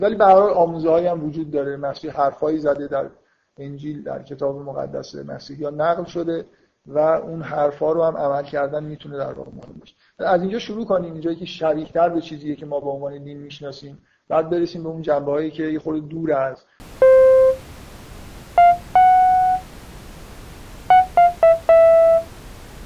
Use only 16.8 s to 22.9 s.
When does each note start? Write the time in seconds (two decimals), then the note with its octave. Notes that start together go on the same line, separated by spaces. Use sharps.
17.02 C5
18.58 F5
18.95 F#5
20.90 F#5
21.17 F5
21.43 E5
21.69 E5